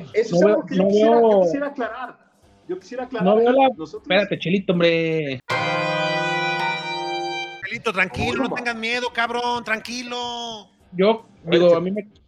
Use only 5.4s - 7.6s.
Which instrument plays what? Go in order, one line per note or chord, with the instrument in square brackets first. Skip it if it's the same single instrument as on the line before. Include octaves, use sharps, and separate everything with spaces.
[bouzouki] D#3 F3 [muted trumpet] B4 [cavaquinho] C5 C6 [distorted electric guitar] G5
[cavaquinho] A#5